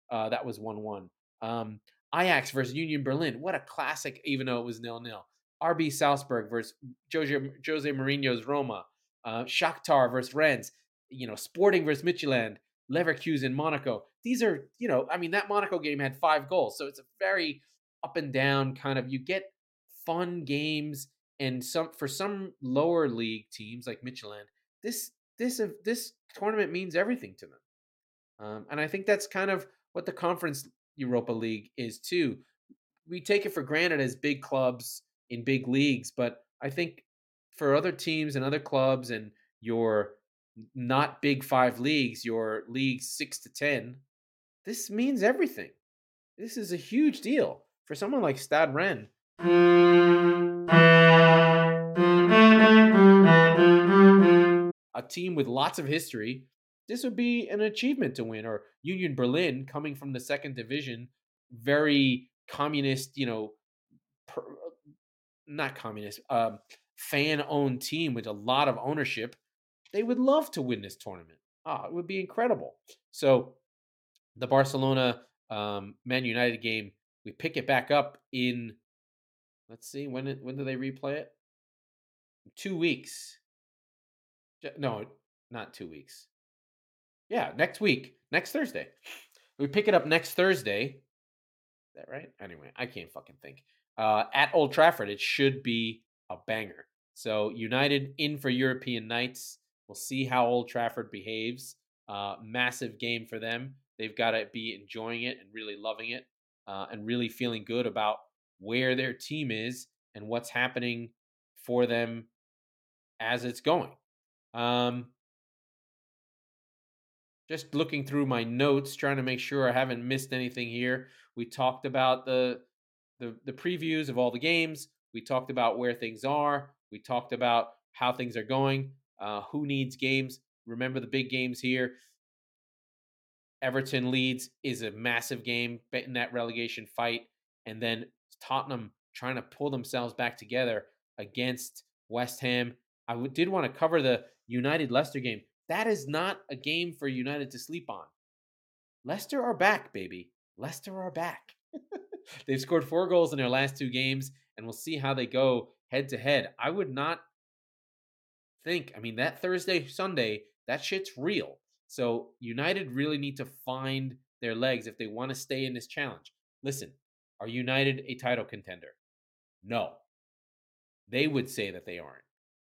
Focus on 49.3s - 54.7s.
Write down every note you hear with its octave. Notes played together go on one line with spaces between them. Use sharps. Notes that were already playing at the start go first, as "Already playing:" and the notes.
F3
E3
F3
A3
A3
G3
E3
F3
G3
F3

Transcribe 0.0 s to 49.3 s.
Uh, that was one one. Um, Ajax versus Union Berlin. What a classic, even though it was nil nil. RB Salzburg versus Jose, Jose Mourinho's Roma. Uh, Shakhtar versus Rennes. You know, Sporting versus Midtjylland. Leverkusen, Monaco. These are, you know, I mean, that Monaco game had five goals. So it's a very up and down kind of, you get fun games. And some for some lower league teams like Michelin, this this this tournament means everything to them. Um, and I think that's kind of what the Conference Europa League is too. We take it for granted as big clubs in big leagues, but I think for other teams and other clubs and your not big five leagues, your leagues six to 10, this means everything. This is a huge deal. For someone like Stade Rennes,